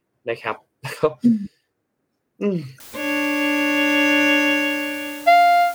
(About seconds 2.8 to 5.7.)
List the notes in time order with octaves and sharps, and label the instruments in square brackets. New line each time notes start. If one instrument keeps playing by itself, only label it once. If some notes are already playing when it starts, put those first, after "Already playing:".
[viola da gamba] D4 C#5
[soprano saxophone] F5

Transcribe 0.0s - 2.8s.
นะครับแล้วก็อืม